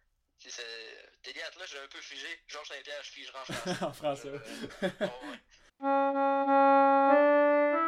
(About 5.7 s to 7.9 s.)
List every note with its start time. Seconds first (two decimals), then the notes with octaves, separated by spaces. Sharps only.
5.82 C#4
6.13 C#4
6.46 C#4
7.08 D4
7.72 E4